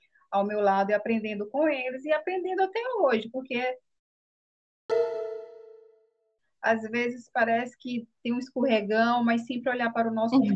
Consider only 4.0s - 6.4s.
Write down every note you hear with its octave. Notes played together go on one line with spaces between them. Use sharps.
A4 A#4 E5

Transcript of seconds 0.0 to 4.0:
ao meu lado e aprendendo com eles e aprendendo até hoje, porque